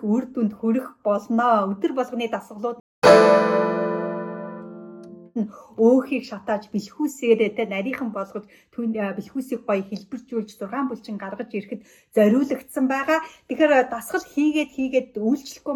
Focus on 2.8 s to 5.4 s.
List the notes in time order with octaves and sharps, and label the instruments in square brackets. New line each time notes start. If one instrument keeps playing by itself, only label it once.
[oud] F3 A3 A4 [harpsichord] G3 D4 E4 [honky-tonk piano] B4 D5